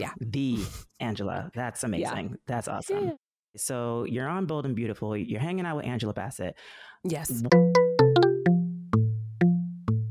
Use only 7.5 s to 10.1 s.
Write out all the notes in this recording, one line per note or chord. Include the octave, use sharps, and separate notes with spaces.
F3 B4
B4
C3 A4
F4
G4
F3
A2
F3
A2